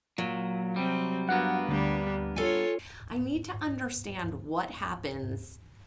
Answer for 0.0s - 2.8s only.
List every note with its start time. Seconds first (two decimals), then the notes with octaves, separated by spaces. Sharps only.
0.18 A#2 F#3
0.76 C3 G3 C4
1.29 G2 A#3 B3 F#4 F#5
1.68 D2 G3 D4
2.36 F4 A4 C#5 G#5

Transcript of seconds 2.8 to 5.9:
I need to understand what happens.